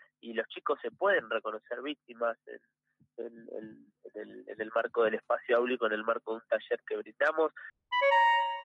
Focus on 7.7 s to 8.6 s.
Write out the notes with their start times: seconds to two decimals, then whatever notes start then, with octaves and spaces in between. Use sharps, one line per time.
7.92 B5
8.02 C#5
8.11 A#5